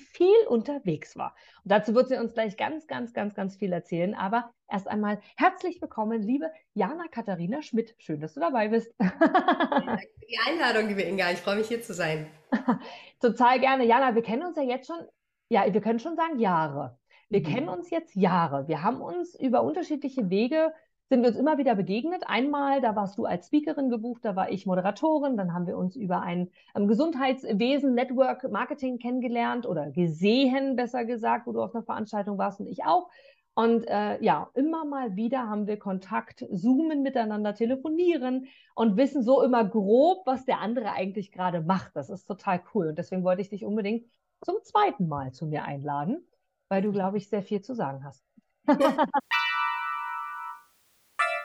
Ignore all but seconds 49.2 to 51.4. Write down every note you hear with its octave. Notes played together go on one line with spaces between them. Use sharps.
A#5 B5 D6 E6 F#6
D5 E5 F5 D6 E6